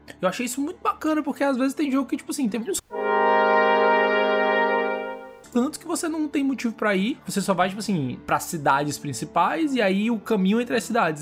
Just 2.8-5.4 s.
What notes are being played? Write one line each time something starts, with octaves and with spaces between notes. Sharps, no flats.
G#3 C4 G4 G#4 A#4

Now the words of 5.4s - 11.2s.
cantos que você não tem motivo pra ir. Você só vai, tipo assim, pra cidades principais e aí o caminho entre as cidades.